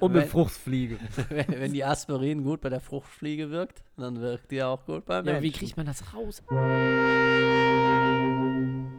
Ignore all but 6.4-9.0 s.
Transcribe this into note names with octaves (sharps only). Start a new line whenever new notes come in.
C3 A#4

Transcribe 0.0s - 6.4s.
und mit Fruchtfliegen. wenn, wenn die Aspirin gut bei der Fruchtfliege wirkt, dann wirkt die auch gut beim Ja, Menschen. wie kriegt man das raus,